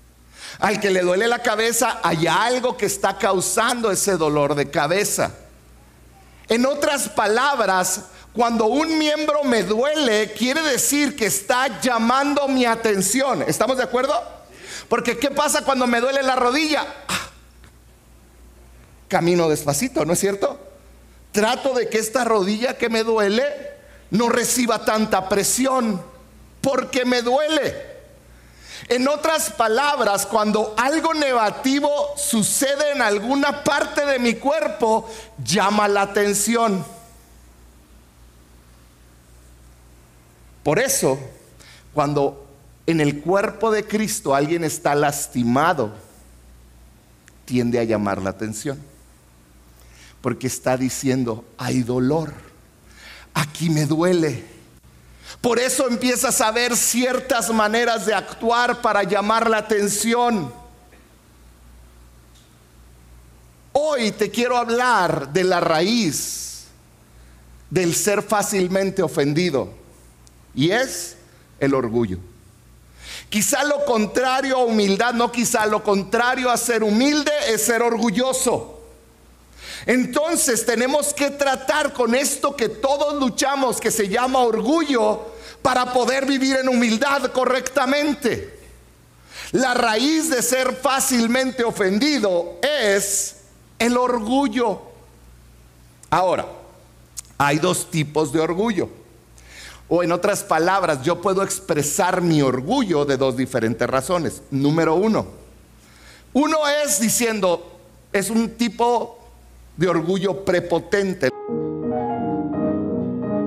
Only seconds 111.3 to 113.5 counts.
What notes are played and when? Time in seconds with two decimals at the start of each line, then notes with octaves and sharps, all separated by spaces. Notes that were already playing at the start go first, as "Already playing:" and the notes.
Already playing: G#4
111.48 D#2 D#3 A#3
111.82 B2 A#3 D#5
111.91 F#5
112.00 G#5
112.09 F5
112.17 D#2 D3 F#3 A#3
112.53 F#2 D#3 G#3 B3 D#5
112.87 B2 F#3 A#3
113.22 D3 G#3 D#5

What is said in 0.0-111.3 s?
Al que le duele la cabeza, hay algo que está causando ese dolor de cabeza. En otras palabras, cuando un miembro me duele, quiere decir que está llamando mi atención. ¿Estamos de acuerdo? Porque ¿qué pasa cuando me duele la rodilla? Ah, camino despacito, ¿no es cierto? Trato de que esta rodilla que me duele no reciba tanta presión, porque me duele. En otras palabras, cuando algo negativo sucede en alguna parte de mi cuerpo, llama la atención. Por eso, cuando en el cuerpo de Cristo alguien está lastimado, tiende a llamar la atención. Porque está diciendo, hay dolor, aquí me duele por eso empiezas a ver ciertas maneras de actuar para llamar la atención. Hoy te quiero hablar de la raíz del ser fácilmente ofendido y es el orgullo. Quizá lo contrario a humildad, no quizá lo contrario a ser humilde es ser orgulloso. Entonces tenemos que tratar con esto que todos luchamos, que se llama orgullo, para poder vivir en humildad correctamente. La raíz de ser fácilmente ofendido es el orgullo. Ahora, hay dos tipos de orgullo. O en otras palabras, yo puedo expresar mi orgullo de dos diferentes razones. Número uno, uno es diciendo, es un tipo de orgullo prepotente,